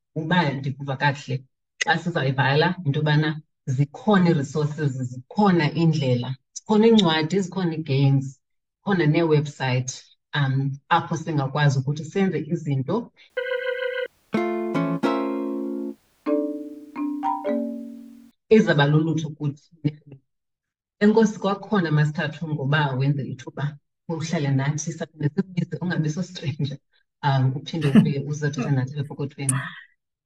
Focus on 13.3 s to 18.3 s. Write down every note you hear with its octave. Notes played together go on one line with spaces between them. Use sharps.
B4 C5
A3 F4
E3 F3 A3 C#4
A3 C#4 F4 A#4 C5 E5
C4 D4 D#4 A4 D5
C4 D4
G5 A#5 B5
A#3 C#4 G#4 D5